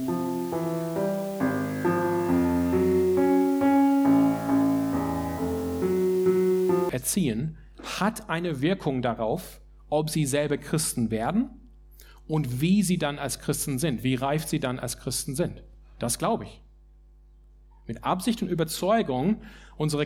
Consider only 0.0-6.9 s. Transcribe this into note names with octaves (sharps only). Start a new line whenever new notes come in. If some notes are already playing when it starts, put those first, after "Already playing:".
Already playing: C3
F3
E3
G3
G#1
F3
F2
F#3
C#4
C#4
A1
A1
E2
F1
F#3
F#3
F3